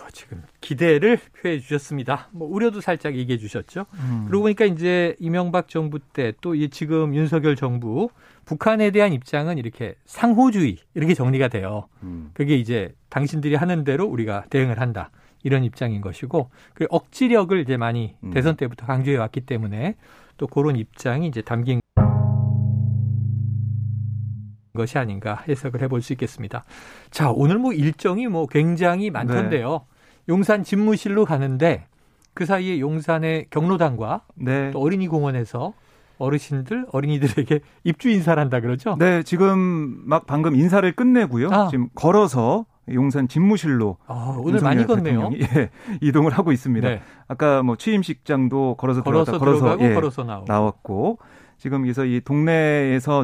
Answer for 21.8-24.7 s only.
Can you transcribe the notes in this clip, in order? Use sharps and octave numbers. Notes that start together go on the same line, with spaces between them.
G#2 C3 G#3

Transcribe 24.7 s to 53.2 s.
것이 아닌가 해석을 해볼 수 있겠습니다. 자 오늘 뭐 일정이 뭐 굉장히 많던데요. 네. 용산 집무실로 가는데 그 사이에 용산의 경로당과 네. 또 어린이 공원에서 어르신들 어린이들에게 입주 인사를 한다 그러죠? 네, 지금 막 방금 인사를 끝내고요. 아. 지금 걸어서 용산 집무실로 아, 오늘 많이 걷네요. 예, 이동을 하고 있습니다. 네. 아까 뭐 취임식장도 걸어서 걸어서 걸어서, 예, 걸어서 나왔고 지금 그래서 이 동네에서